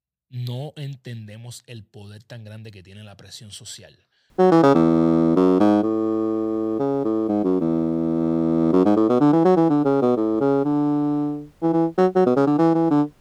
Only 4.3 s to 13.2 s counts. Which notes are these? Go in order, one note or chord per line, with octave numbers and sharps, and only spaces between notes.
F#3
E3
C#3
E2
F#2
G#2
A2
C#3
A2
G#2
F#2
E2
F#2
G#2
A2
B2
D3
E3
F#3
E3
D3
C#3
B2
A2
C#3
D3
E3
E3
F#3
F#3
B2
C#3
D3
E3
E3
D3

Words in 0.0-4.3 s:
no entendemos el poder tan grande que tiene la presión social.